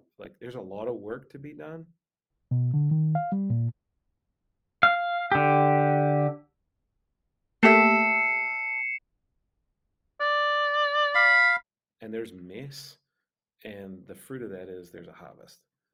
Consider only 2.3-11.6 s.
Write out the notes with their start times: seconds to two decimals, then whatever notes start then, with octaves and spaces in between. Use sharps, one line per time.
2.51 B2
2.74 D3
2.91 D#3
3.15 F5
3.32 G3
3.50 A#2
4.83 F5
5.32 D3 G4
7.63 A3 A#3 G4 A4 E5 C7 C#7 E7
10.21 D5
11.15 F5 B5